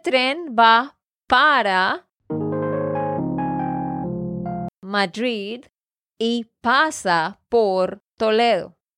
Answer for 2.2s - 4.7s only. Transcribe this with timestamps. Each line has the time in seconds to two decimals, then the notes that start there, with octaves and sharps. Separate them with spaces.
2.30 G#2 D#3 A#3 D#4 A#4
2.41 G#4
2.52 C5
2.62 C5
2.73 C#5
2.95 G#5
3.17 C#2 C#3 F3 C4 D#4
3.38 G#5
3.59 G5
4.03 C#2 C3 F3 G#3
4.46 F5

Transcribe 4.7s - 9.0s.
Madrid y pasa por Toledo.